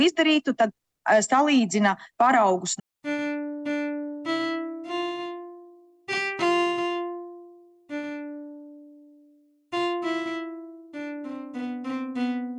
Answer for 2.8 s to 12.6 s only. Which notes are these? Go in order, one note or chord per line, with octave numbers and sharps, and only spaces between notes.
D4
D4
E4
F4
G4
F4
D4
F4
E4
D4
C4
B3
C4
B3